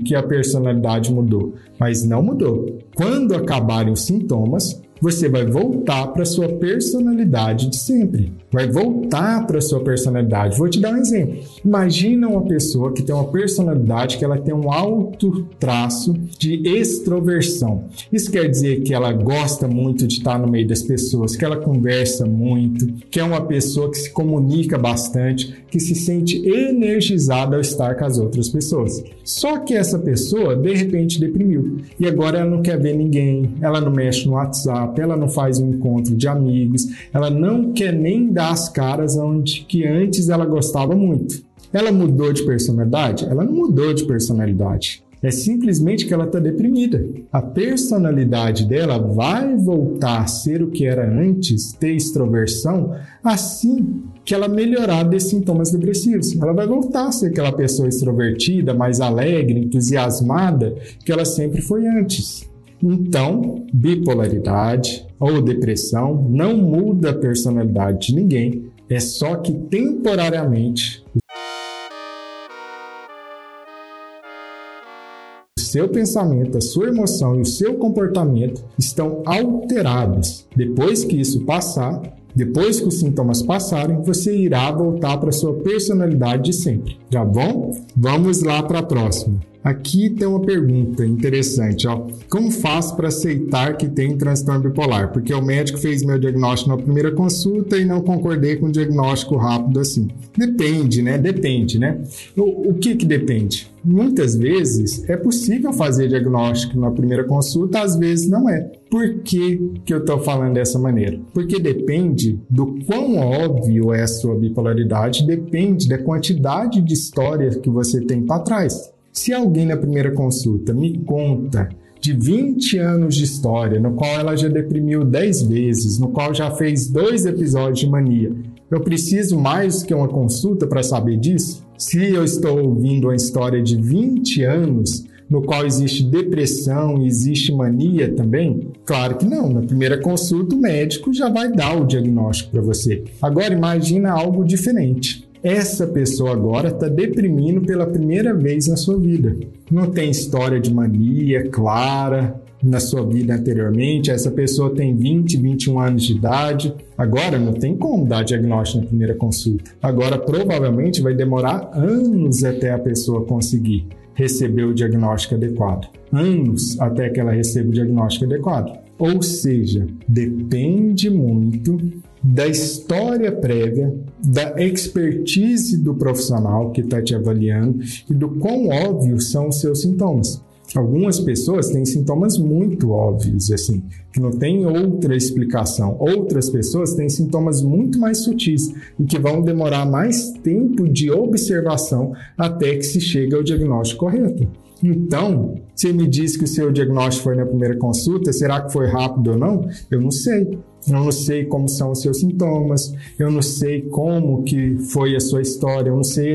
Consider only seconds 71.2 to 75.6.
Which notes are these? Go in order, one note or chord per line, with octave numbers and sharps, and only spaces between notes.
F4 A#4 D#5 F#5
D#4 G#4 D5
B3 D#4 F#4 A#4
D4 G#4 D5
D#4 G#4 D#5
D#4 G#4 D5 F5
A#3 D4 F#4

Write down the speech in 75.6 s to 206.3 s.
seu pensamento, a sua emoção e o seu comportamento estão alterados. Depois que isso passar, depois que os sintomas passarem, você irá voltar para sua personalidade de sempre, tá bom? Vamos lá para a próxima. Aqui tem uma pergunta interessante, ó. Como faço para aceitar que tem transtorno bipolar? Porque o médico fez meu diagnóstico na primeira consulta e não concordei com o diagnóstico rápido assim. Depende, né? Depende, né? O, o que que depende? Muitas vezes é possível fazer diagnóstico na primeira consulta, às vezes não é. Por que, que eu estou falando dessa maneira? Porque depende do quão óbvio é a sua bipolaridade, depende da quantidade de histórias que você tem para trás. Se alguém na primeira consulta me conta de 20 anos de história, no qual ela já deprimiu 10 vezes, no qual já fez dois episódios de mania, eu preciso mais que uma consulta para saber disso? Se eu estou ouvindo uma história de 20 anos, no qual existe depressão existe mania também? Claro que não. Na primeira consulta, o médico já vai dar o diagnóstico para você. Agora, imagina algo diferente essa pessoa agora está deprimindo pela primeira vez na sua vida. Não tem história de mania clara, na sua vida anteriormente, essa pessoa tem 20, 21 anos de idade. Agora não tem como dar diagnóstico na primeira consulta. Agora provavelmente vai demorar anos até a pessoa conseguir receber o diagnóstico adequado. Anos até que ela receba o diagnóstico adequado. Ou seja, depende muito da história prévia, da expertise do profissional que está te avaliando e do quão óbvios são os seus sintomas. Algumas pessoas têm sintomas muito óbvios, assim, que não tem outra explicação. Outras pessoas têm sintomas muito mais sutis e que vão demorar mais tempo de observação até que se chegue ao diagnóstico correto. Então, se me diz que o seu diagnóstico foi na primeira consulta, será que foi rápido ou não? Eu não sei. Eu não sei como são os seus sintomas, eu não sei como que foi a sua história, eu não sei